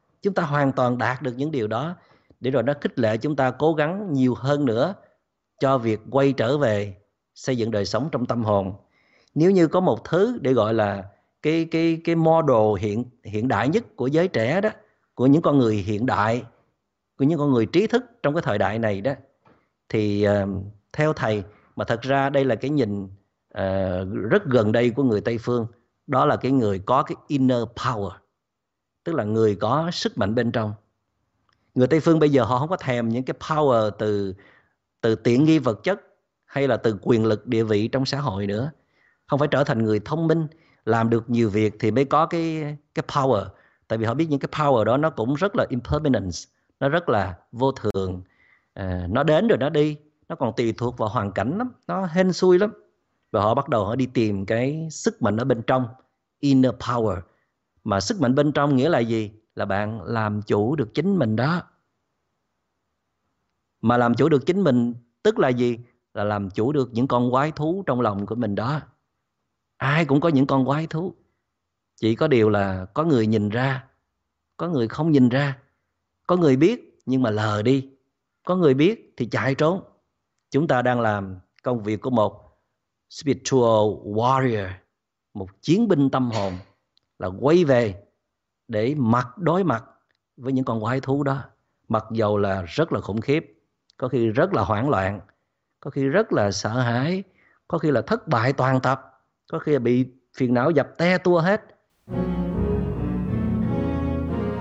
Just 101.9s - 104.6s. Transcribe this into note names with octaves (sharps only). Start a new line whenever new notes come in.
B1 F3 F#3 C#4
F#1 C#2 G2 C#3 G#3 A#3
B1 D3
A#1 E2 A2 F#3 A3
E2 C3 E3 C#4
F2 A#2 F3 G#3 A#3